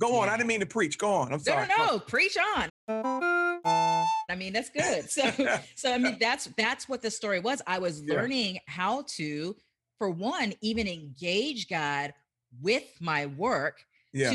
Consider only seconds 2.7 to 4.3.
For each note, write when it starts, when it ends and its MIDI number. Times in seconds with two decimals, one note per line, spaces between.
2.88 3.01 57
3.04 3.20 60
3.04 3.20 83
3.21 3.55 65
3.21 3.49 89
3.65 4.02 52
3.65 4.20 81